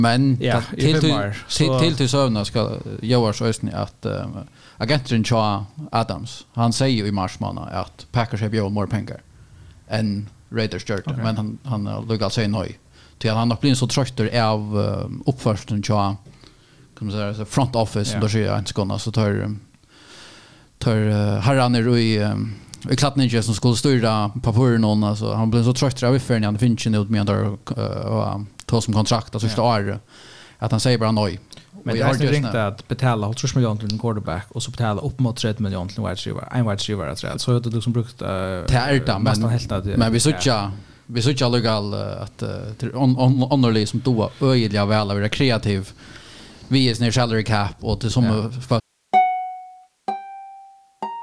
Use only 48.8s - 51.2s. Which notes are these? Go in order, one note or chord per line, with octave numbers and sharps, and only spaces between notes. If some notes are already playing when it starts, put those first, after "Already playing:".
F#5
G5
A#5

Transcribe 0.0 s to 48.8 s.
Men ja, till till till till till sövna ska Joars ösn att uh, agenten Cha Adams han säger ju i mars månad att Packers har ju mer pengar än Raiders gjort okay. men han han luggar sig nej till han har blivit så trött av um, uppförsten Cha kan man säga front office yeah. då ser jag inte skona så tar tar uh, herran är i um, i klattningen som skulle styra på någon alltså han blev så trött av ifrån han finns ju inte med där och ta som kontrakt alltså första det att han säger bara nej. Men det är inte ringt att betala 80 miljoner till en quarterback och så betala upp mot 30 miljoner till en wide receiver. En wide receiver att rätt. Så det du som brukt uh, det men, helt men vi såg vi såg ju legal att uh, on, on, som då öjliga väl vara kreativ. Vi är snär salary cap och till som ja.